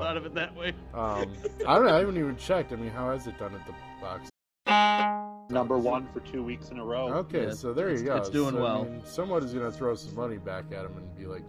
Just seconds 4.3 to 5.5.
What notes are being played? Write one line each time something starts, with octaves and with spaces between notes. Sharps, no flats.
G#3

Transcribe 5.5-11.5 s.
Number office? one for two weeks in a row. Okay, Yeah, so there you go. it's doing So, well. I mean, someone is going to throw some money back at him and be like,